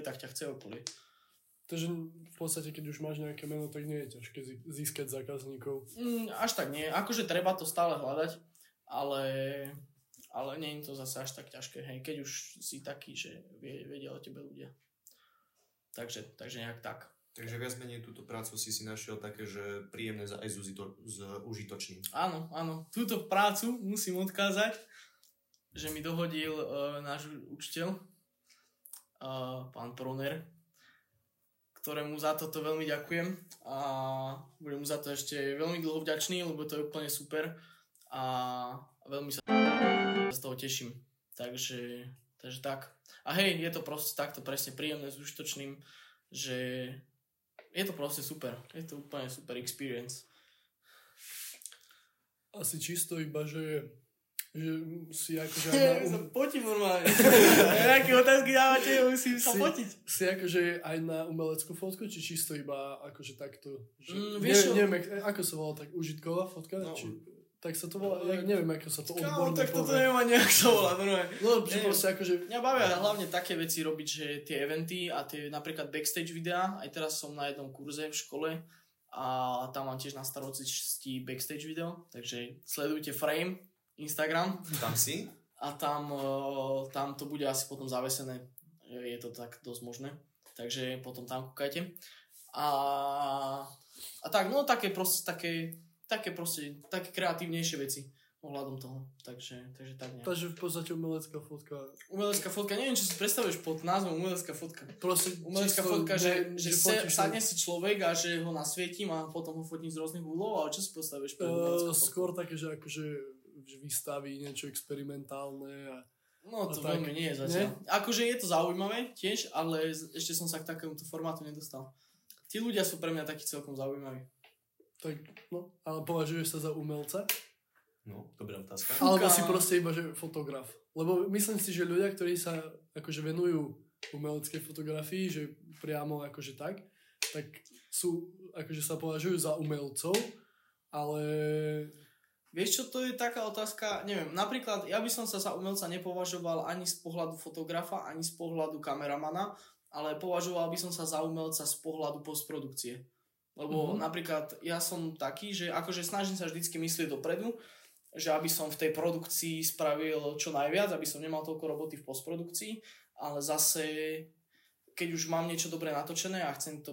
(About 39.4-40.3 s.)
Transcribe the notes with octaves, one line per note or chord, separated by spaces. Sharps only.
A3 C4 G5
A#3 D4
C4
G3 A#3 F#5
G3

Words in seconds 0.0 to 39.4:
tak ťa chce okolie. Takže v podstate, keď už máš nejaké meno, tak nie je ťažké získať zákazníkov. Mm, až tak nie. Akože treba to stále hľadať, ale, ale nie je to zase až tak ťažké. Hej, keď už si taký, že vie, vedia o tebe ľudia. Takže, takže nejak tak. Takže viac menej túto prácu si si našiel také, že príjemné za aj s užitočným. Áno, áno. Túto prácu musím odkázať, že mi dohodil uh, náš učiteľ, uh, pán Proner, ktorému za toto veľmi ďakujem a budem mu za to ešte veľmi dlho vďačný, lebo to je úplne super a veľmi sa